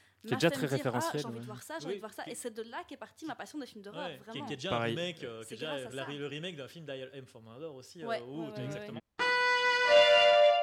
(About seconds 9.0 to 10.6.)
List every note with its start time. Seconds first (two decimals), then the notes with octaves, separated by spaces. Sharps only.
9.20 B4
9.86 D5 F5